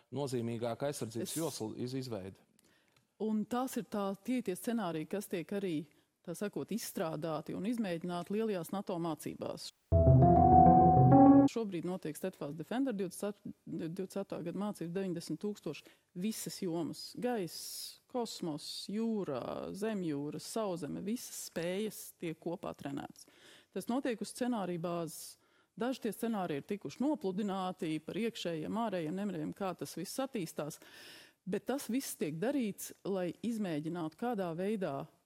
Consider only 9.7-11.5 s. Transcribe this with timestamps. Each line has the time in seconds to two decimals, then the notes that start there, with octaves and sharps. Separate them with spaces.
9.92 E2 E5
10.07 C3
10.22 F3 F5
10.36 E2 F#5
10.52 E2
10.66 F3
10.81 E2
10.97 C3
11.11 C#4 G5
11.26 C#4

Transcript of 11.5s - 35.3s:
Šobrīd notiek Steadfast Defender 27. 27. gada mācības 90 tūkstoši visas jomas- gaiss, kosmos, jūrā, zemjūra, sauszeme, visas spējas tiek kopā trenētas. Tas notiek uz scenāriju bāzes. Daži tie scenāriji ir tikuši nopludināti par iekšējiem, ārējiem nemieriem, kā tas viss attīstās. Bet tas viss tiek darīts, lai izmēģinātu, kādā veidā